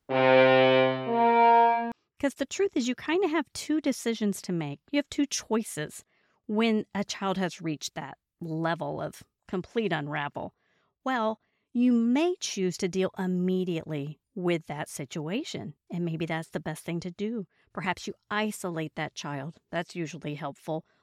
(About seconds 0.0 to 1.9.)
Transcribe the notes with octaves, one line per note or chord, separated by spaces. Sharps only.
C3
A#3